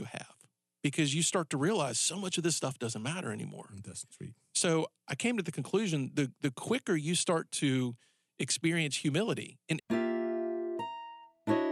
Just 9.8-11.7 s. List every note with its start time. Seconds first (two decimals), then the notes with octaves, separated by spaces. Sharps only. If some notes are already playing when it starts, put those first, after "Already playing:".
9.90 A#3 F4 G4 E5
10.79 A#5
11.47 D4 E4 F#4 C#5 D#5